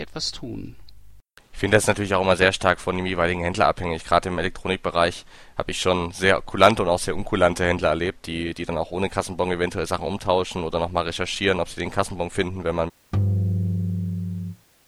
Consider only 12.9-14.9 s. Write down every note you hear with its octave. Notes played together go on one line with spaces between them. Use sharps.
G2 F3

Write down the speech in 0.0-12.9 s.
etwas tun. Ich finde das natürlich auch immer sehr stark von dem jeweiligen Händler abhängig. Gerade im Elektronikbereich habe ich schon sehr kulante und auch sehr unkulante Händler erlebt, die, die dann auch ohne Kassenbon eventuell Sachen umtauschen oder nochmal recherchieren, ob sie den Kassenbon finden, wenn man